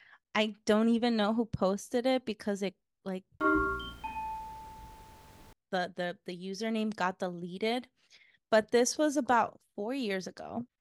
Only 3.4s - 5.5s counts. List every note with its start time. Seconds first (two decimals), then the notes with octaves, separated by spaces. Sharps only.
3.41 D#4 G4 C#6 F6
3.55 A#1
3.80 G7
4.04 A5